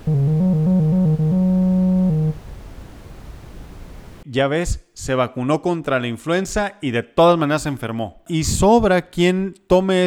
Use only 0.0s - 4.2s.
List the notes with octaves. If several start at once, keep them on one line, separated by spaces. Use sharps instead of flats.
D#3
C#3
D#3
F#3
D#3
F#3
D#3
F#3
D#3
D#3
F#3
D#3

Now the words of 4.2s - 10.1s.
ya ves, se vacunó contra la influenza y de todas maneras se enfermó. Y sobra quien tome